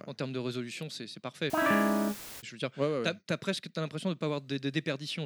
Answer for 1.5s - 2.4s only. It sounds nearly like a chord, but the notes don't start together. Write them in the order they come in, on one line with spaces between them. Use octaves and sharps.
D#4 E4 C#4 D5 G#3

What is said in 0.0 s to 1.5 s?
En termes de résolution, c'est parfait.